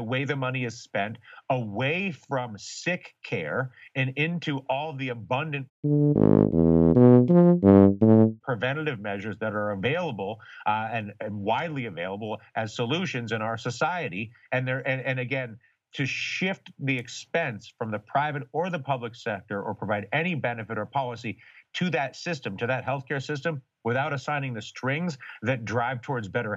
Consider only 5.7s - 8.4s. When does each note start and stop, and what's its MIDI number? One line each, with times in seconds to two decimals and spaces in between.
5.84 6.12 50
6.15 6.45 32
6.53 6.91 40
6.95 7.21 47
7.29 7.53 53
7.63 7.87 43
8.01 8.24 45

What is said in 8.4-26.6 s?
preventative measures that are available uh, and, and widely available as solutions in our society. And there, and, and again, to shift the expense from the private or the public sector or provide any benefit or policy to that system, to that healthcare system, without assigning the strings that drive towards better